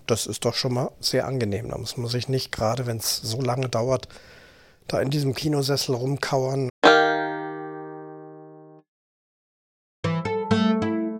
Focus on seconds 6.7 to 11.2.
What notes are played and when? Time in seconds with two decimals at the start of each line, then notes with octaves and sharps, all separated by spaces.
6.84 D#3 G4 F5
10.04 E3
10.25 A4
10.51 A3
10.82 E4